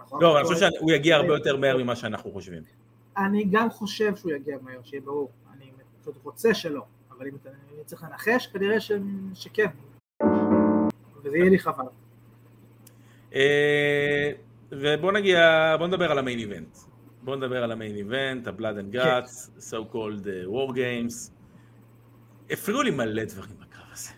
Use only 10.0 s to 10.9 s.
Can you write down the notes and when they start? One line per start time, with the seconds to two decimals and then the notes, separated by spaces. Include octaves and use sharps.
10.20 G#2 F#3 A3 D4
10.51 G#2 F#3 A3 D4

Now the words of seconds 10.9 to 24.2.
וזה יהיה לי חבל. אה, ובוא נגיע, בוא נדבר על המיין איבנט. בוא נדבר על המיין איבנט, ה-Blood and Guts, so called uh, War Games. הפריעו לי מלא דברים.